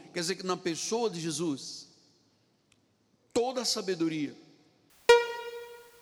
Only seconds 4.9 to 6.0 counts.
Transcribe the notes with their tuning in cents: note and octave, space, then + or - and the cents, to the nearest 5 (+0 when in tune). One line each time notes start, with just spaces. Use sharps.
A#4 +30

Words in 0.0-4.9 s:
Quer dizer que na pessoa de Jesus, toda a sabedoria,